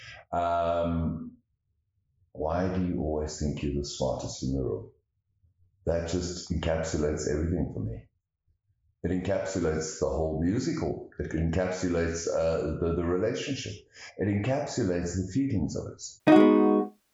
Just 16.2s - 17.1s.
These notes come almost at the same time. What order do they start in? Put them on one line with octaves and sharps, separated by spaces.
D#4 F#4 G#3 B3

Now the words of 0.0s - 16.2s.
Um, why do you always think you're the smartest in the room? That just encapsulates everything for me. It encapsulates the whole musical. It encapsulates uh, the, the relationship. It encapsulates the feelings of it,